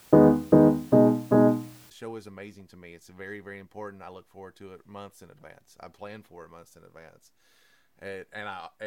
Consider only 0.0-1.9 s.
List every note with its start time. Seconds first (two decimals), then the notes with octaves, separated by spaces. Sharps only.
0.13 E2 D#3 G#3 B3 D#4
0.52 E2 D#3 G#3 B3 D#4
0.92 B2 G#3 D#4
1.31 B2 G#3 D#4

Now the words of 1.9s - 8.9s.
show is amazing to me. It's very very important. I look forward to it months in advance. I plan for it months in advance. And, and I